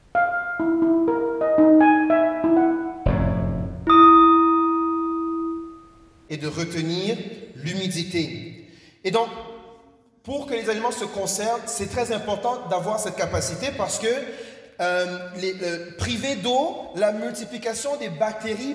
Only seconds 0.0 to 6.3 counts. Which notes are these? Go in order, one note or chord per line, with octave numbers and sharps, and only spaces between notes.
F5
E4
E4
A#4
D#5
D#4
G#5
E5
E4
F#5
F1 F#2 A2
E4 D#6